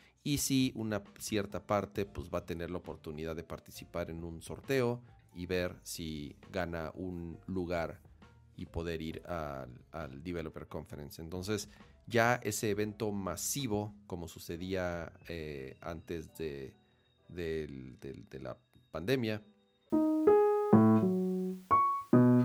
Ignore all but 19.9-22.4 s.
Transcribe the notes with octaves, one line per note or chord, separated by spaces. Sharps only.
D#4
G#4
A2
F#3
C#6
B2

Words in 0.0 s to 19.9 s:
y si una cierta parte pues va a tener la oportunidad de participar en un sorteo y ver si gana un lugar y poder ir al, Developer Conference. Entonces, ya ese evento masivo, como sucedía eh, antes de, la pandemia,